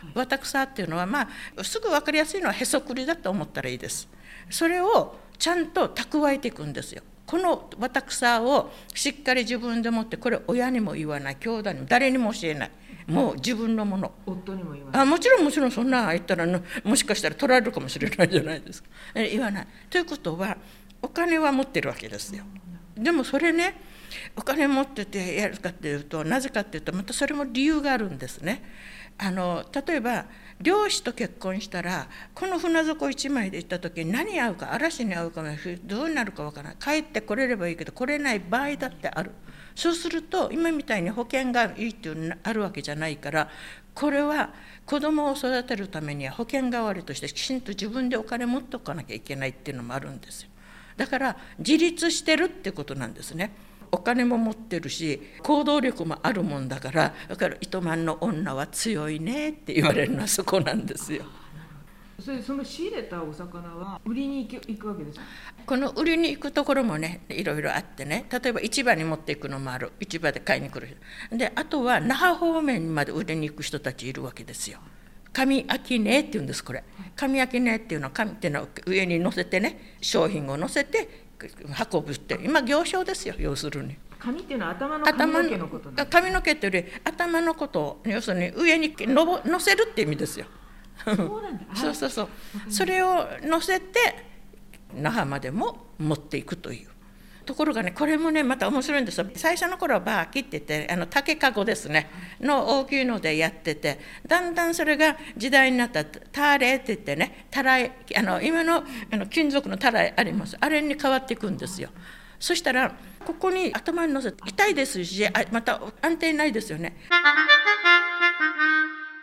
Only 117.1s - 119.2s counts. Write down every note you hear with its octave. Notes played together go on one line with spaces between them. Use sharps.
F4
D4
D#4
D5
G#4
F4
F4
D#4
D#4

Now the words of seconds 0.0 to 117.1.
わ草っていうのはまあすぐ分かりやすいのはへそくりだと思ったらいいです。それをちゃんと蓄えていくんですよ。このわ草をしっかり自分で持ってこれ親にも言わない兄弟にも誰にも教えないもう自分のもの夫にも言わないあもちろんもちろんそんなん言ったらのもしかしたら取られるかもしれないじゃないですかえ言わないということはお金は持ってるわけですよでもそれねお金持っててやるかっていうとなぜかっていうとまたそれも理由があるんですね。あの例えば漁師と結婚したらこの船底一枚で行った時に何に合うか嵐に合うかどうなるかわからない。帰ってこれればいいけど来れない場合だってある。そうすると今みたいに保険がいいっていうのあるわけじゃないからこれは子供を育てるためには保険代わりとしてきちんと自分でお金持っておかなきゃいけないっていうのもあるんですよ。だから自立してるってことなんですね。お金も持ってるし行動力もあるもんだからだから糸満の女は強いねって言われるのはそこなんですよ。それその仕入れたお魚は売りに行く行くわけですか？この売りに行くところもねいろいろあってね。例えば市場に持っていくのもある。市場で買いに来る人。であとは那覇方面にまで売りに行く人たちいるわけですよ。紙秋ねって言うんですこれ。紙秋ねっていうのは紙っていうのは上に乗せてね商品を乗せて運ぶって今行商ですよ要するに。髪っていうのは頭の髪の毛のことなんです髪の毛っていうより頭のことを要するに上にのぼ乗せるって意味ですよ。そうなんだあ そうそうそう。それを乗せて那覇までも持っていくという。ところがねこれもねまた面白いんですよ。最初の頃はバーキって言ってあの竹かごですね。の大きいのでやっててだんだんそれが時代になったらタレって言ってねたらいあの今のあの金属のたらいあります。あれに変わっていくんですよ。そしたらここに頭に乗せて痛いですしまた安定ないですよね。